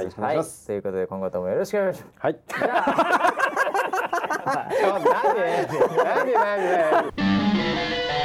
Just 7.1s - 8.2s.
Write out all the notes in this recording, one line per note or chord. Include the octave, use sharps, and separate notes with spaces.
G3 D4
G#3
F4 B4
D#4 F5
B4
D5 F#5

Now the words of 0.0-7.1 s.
はいはい、ということで今後ともよろしくお願いします。はい。ちょ、なに、なに、